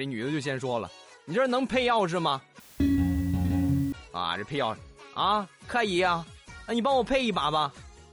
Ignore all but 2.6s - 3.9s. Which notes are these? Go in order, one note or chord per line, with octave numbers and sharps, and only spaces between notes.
F2 C#4
F2
F2
F2
C4
F2 C#4
C#3